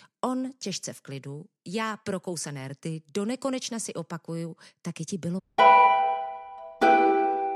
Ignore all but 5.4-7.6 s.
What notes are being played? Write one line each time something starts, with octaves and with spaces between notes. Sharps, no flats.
B4 E5 G5 B5
E4 G4 B4 G5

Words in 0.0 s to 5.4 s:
On těžce v klidu, já prokousané rty, do nekonečna si opakuju, taky ti bylo